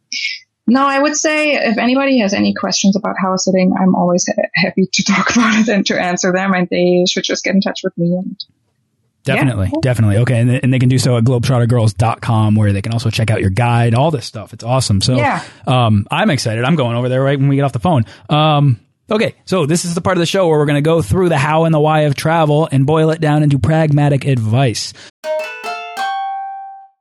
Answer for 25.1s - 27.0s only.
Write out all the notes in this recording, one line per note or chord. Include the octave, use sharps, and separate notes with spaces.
D#4
A4 B4
A4 F5
G5 C#6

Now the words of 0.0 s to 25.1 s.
No, I would say if anybody has any questions about house sitting, I'm always ha happy to talk about it and to answer them, and they should just get in touch with me. And Definitely, yeah. definitely. Okay, and, and they can do so at globetrottergirls.com where they can also check out your guide, all this stuff. It's awesome. So yeah. um, I'm excited. I'm going over there right when we get off the phone. Um, okay, so this is the part of the show where we're going to go through the how and the why of travel and boil it down into pragmatic advice.